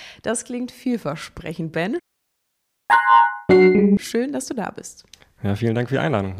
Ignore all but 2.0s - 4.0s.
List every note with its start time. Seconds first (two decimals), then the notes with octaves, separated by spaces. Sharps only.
2.90 G#5 A#5 C6 F#6
3.49 F#3 D4 F#4 F#5 C7
3.75 G3 G#3